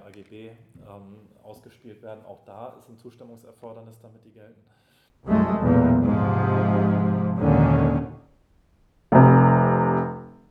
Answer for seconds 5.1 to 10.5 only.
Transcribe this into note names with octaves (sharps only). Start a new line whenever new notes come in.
C2 F#2 G#3 A3
B1 E2 A#2
G#2 C3 F3
G#1 D#2 A#2 D3 D#3 C#4
F1 C3